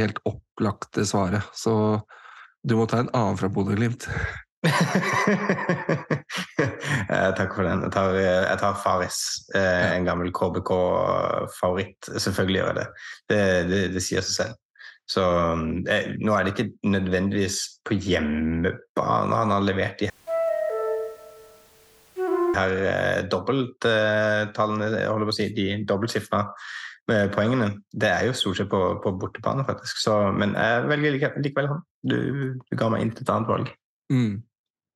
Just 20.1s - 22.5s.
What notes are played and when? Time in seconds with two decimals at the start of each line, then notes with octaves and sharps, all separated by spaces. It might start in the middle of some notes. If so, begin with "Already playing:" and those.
20.27 E5
20.48 D#5
20.70 A4
22.16 F#4
22.28 E4
22.32 F4